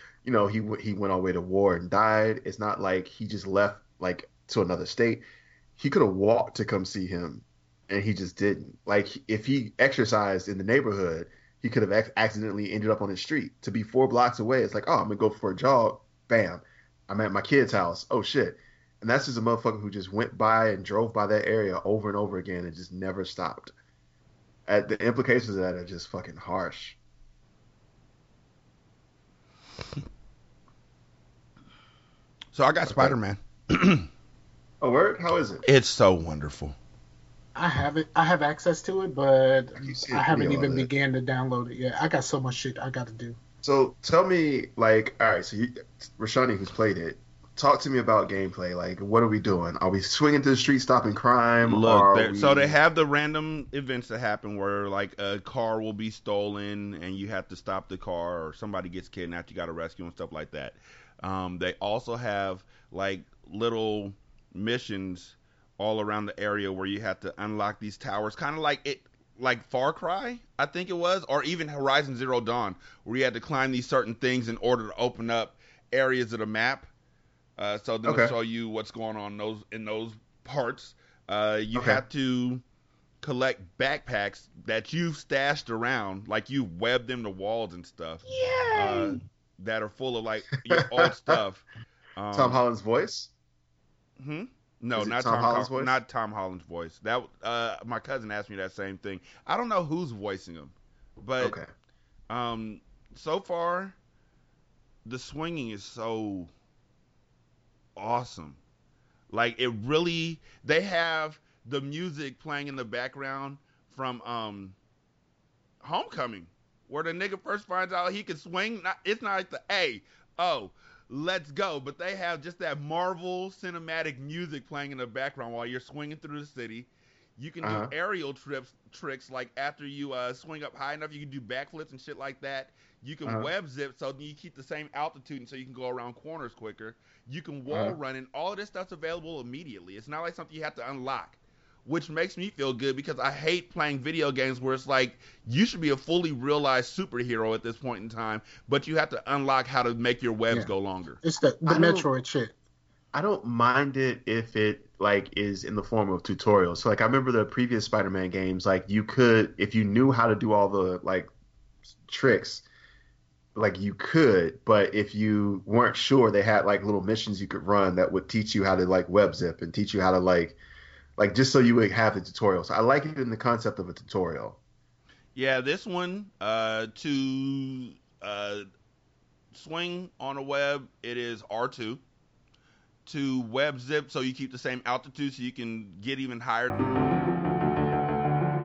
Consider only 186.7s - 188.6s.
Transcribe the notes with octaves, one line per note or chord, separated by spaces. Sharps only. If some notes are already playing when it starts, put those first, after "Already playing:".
Already playing: G#1
C3
D2
F3
F3
D2
D2
D2
D2
D2
D3
F3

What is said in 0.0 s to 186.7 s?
you know he he went all the way to war and died. It's not like he just left like to another state. He could have walked to come see him, and he just didn't. Like if he exercised in the neighborhood, he could have ac- accidentally ended up on the street. To be four blocks away, it's like, oh, I'm gonna go for a jog. Bam, I'm at my kid's house. Oh shit, and that's just a motherfucker who just went by and drove by that area over and over again and just never stopped. Uh, the implications of that are just fucking harsh. So I got Spider Man. Oh, word? How is it? It's so wonderful. I have it. I have access to it, but I, see haven't even began to download it yet. I got so much shit I got to do. So tell me, like, all right, so you, Rashani, who's played it, talk to me about gameplay. Like, what are we doing? Are we swinging to the street, stopping crime? Look, are we- so they have the random events that happen where like a car will be stolen and you have to stop the car, or somebody gets kidnapped, you got to rescue and stuff like that. Um, they also have like little missions all around the area where you have to unlock these towers, kind of like it, like Far Cry, I think it was, or even Horizon Zero Dawn, where you had to climb these certain things in order to open up areas of the map. Uh, so then Okay. it'll show you what's going on in those in those parts. Uh, you Okay. have to collect backpacks that you've stashed around, like you webbed them to walls and stuff. Uh, that are full of like your old stuff. Um, Tom Holland's voice? Hmm? No, not Tom Tom, Holland's Hol- voice? Not Tom Holland's voice. That uh, my cousin asked me that same thing. I don't know who's voicing him, but Okay. um, so far, the swinging is so awesome. Like it really, they have the music playing in the background from um, Homecoming, where the nigga first finds out he can swing. Not, it's not like the hey, oh, let's go, but they have just that Marvel cinematic music playing in the background while you're swinging through the city. You can Uh-huh. do aerial trips tricks like after you uh, swing up high enough, you can do backflips and shit like that. You can Uh-huh. web zip so you keep the same altitude and so you can go around corners quicker. You can wall Uh-huh. run and all of this stuff's available immediately. It's not like something you have to unlock, which makes me feel good because I hate playing video games where it's like you should be a fully realized superhero at this point in time, but you have to unlock how to make your webs Yeah. go longer. It's the the I Metroid shit. I don't mind it if it like is in the form of tutorials. So like I remember the previous Spider-Man games, like you could if you knew how to do all the like tricks, like you could, but if you weren't sure, they had like little missions you could run that would teach you how to like web zip and teach you how to like like just so you would have the tutorial. So I like it in the concept of a tutorial. Yeah, this one uh, to uh, swing on a web, it is R2. To web zip, so you keep the same altitude, so you can get even higher